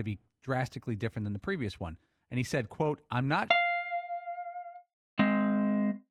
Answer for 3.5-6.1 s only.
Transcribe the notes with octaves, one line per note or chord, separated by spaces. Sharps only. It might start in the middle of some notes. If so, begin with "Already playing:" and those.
F5
G#3 C4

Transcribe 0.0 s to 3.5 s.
be drastically different than the previous one. And he said, "quote I'm not